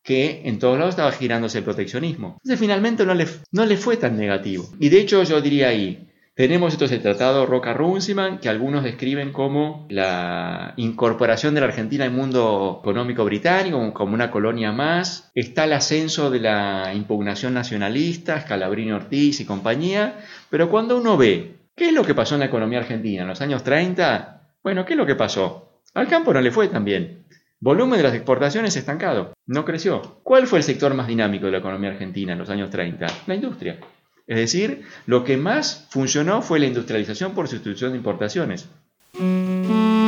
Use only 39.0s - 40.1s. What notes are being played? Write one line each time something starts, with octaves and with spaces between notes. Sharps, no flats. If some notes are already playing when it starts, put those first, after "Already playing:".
F#3
A3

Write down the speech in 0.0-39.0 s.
que en todos lados estaba girándose el proteccionismo. Entonces finalmente no le, no le fue tan negativo. Y de hecho yo diría ahí, tenemos entonces el Tratado Roca-Runciman, que algunos describen como la incorporación de la Argentina al mundo económico británico, como una colonia más. Está el ascenso de la impugnación nacionalista, Scalabrini Ortiz y compañía. Pero cuando uno ve qué es lo que pasó en la economía argentina en los años 30, bueno, ¿qué es lo que pasó? Al campo no le fue tan bien. Volumen de las exportaciones estancado, no creció. ¿Cuál fue el sector más dinámico de la economía argentina en los años 30? La industria. Es decir, lo que más funcionó fue la industrialización por sustitución de importaciones.